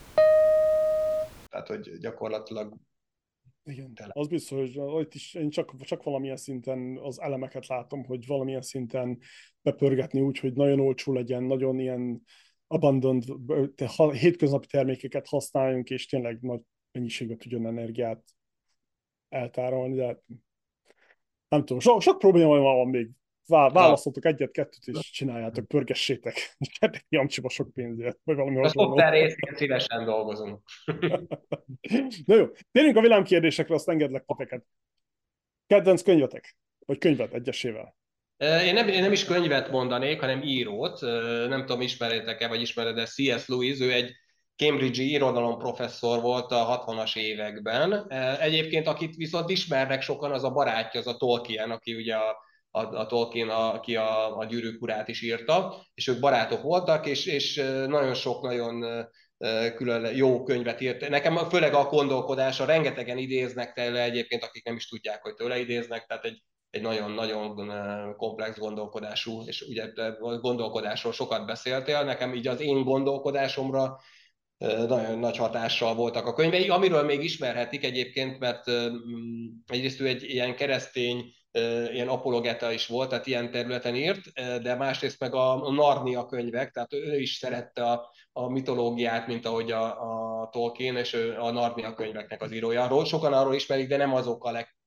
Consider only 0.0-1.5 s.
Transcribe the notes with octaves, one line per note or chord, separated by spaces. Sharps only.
D#5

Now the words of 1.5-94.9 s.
Tehát, hogy gyakorlatilag igen, tele. az biztos, hogy itt is én csak, csak valamilyen szinten az elemeket látom, hogy valamilyen szinten bepörgetni úgy, hogy nagyon olcsó legyen, nagyon ilyen abandoned, hétköznapi termékeket használjunk, és tényleg nagy mennyiségben tudjon energiát eltárolni, de hát nem tudom, sok, sok probléma van még választhatok egyet-kettőt, és csináljátok, pörgessétek, és Jancsiba sok pénzért, vagy valami A szoftver részét szívesen dolgozunk. Na jó, térjünk a villámkérdésekre, azt engedlek titeket. Kedvenc könyvetek? Vagy könyvet egyesével? Én nem, én nem is könyvet mondanék, hanem írót. Nem tudom, ismeritek-e, vagy ismered-e C.S. Lewis, ő egy Cambridge-i irodalom professzor volt a 60-as években. Egyébként, akit viszont ismernek sokan, az a barátja, az a Tolkien, aki ugye a a, a Tolkien, aki a, a gyűrűk urát is írta, és ők barátok voltak, és, és nagyon sok nagyon külön jó könyvet írt. Nekem főleg a gondolkodása, rengetegen idéznek tőle egyébként, akik nem is tudják, hogy tőle idéznek, tehát egy, egy nagyon-nagyon komplex gondolkodású, és ugye gondolkodásról sokat beszéltél, nekem így az én gondolkodásomra nagyon nagy hatással voltak a könyvei, amiről még ismerhetik egyébként, mert egyrészt ő egy ilyen keresztény ilyen apologeta is volt, tehát ilyen területen írt, de másrészt meg a Narnia könyvek, tehát ő is szerette a, a mitológiát, mint ahogy a, a Tolkien, és ő a Narnia könyveknek az írója. Sokan arról ismerik, de nem azok a